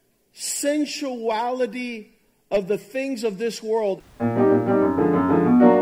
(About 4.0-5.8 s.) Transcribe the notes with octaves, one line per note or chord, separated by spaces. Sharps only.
A#2
G3 C4 D#4 G4
A#2
G3 C4 D#4 G4
F#2
D3 F3 G#3
F#2
D3 F3 G#3
B2
F#3 A#3 D4 F#4